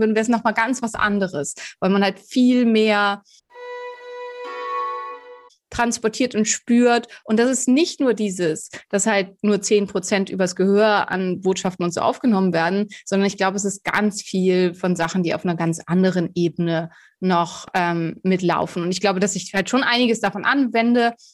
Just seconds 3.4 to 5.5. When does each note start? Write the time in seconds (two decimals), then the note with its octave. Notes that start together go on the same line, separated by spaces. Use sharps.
3.52 B4
3.98 B4
4.44 C#4 F#4 A4